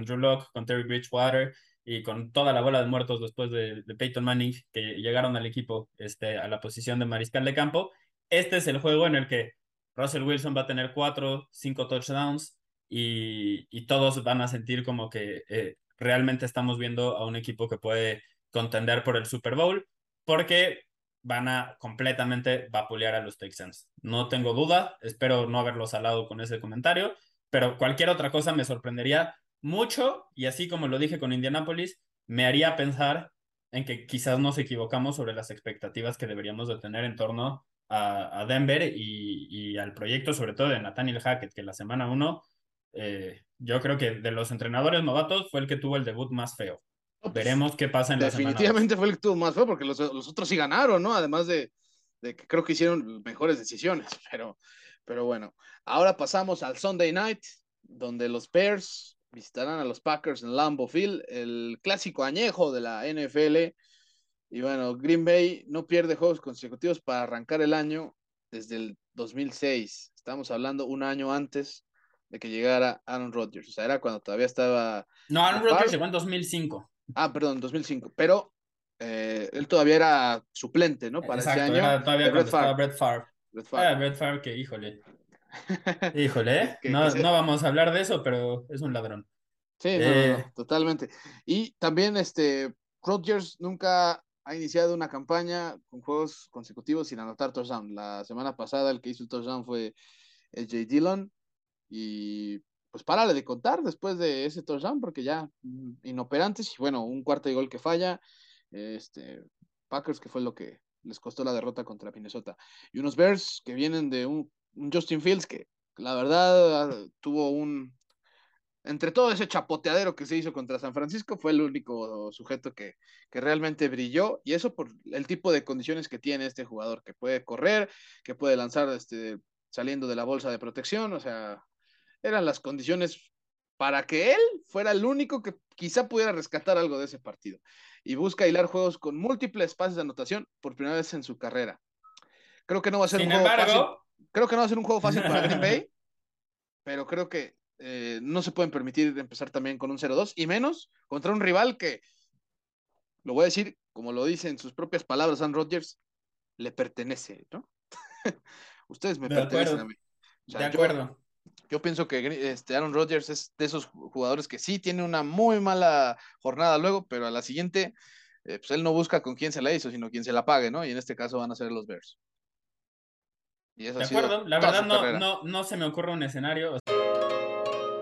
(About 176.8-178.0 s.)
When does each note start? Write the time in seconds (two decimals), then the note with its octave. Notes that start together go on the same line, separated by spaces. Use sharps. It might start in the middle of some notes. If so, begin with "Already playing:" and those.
176.87 A#2 G#3 C#4 C5 D#5
177.15 C5
177.21 C#5
177.29 C5 D#5
177.66 C#5
177.72 C5 D#5